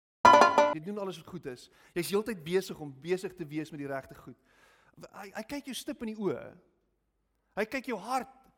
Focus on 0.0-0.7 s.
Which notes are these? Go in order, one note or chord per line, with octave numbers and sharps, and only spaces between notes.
F4 B5
D4
F4
D4